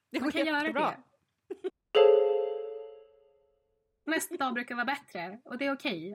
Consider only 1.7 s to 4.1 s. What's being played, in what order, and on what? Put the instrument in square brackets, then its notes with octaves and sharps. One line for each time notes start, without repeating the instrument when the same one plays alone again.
[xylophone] G#4 A4 C5 C#5 F5 A5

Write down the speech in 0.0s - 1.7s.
Det man går kan göra jättebra. det.